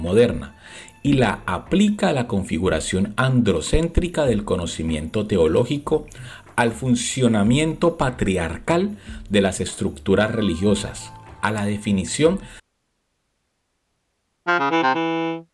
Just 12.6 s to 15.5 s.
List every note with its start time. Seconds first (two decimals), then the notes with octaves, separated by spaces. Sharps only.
14.47 F3
14.59 C#3
14.71 E3
14.83 C3
14.95 E3